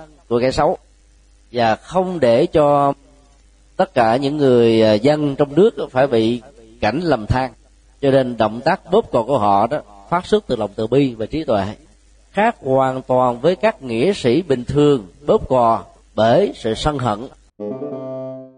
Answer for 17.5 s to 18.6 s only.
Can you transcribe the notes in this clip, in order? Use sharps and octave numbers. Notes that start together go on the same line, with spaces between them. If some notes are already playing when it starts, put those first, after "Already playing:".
G#2
C3
D3
C3